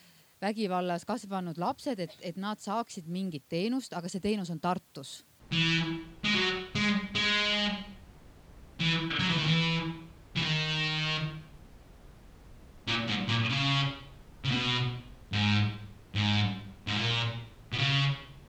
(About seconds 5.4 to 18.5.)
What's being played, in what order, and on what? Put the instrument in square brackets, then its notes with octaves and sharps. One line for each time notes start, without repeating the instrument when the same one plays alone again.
[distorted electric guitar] E3
G#3
F#3
G#3
G#3
E3
F#3
E3
D#3
E3
E3
D#3
A#2
G#2
A#2
C#3
C#3
B2
G#2
G#2
G#2
A#2
B2
C#3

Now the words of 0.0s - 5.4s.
vägivallas kasvanud lapsed, et, et nad saaksid mingit teenust, aga see teenus on Tartus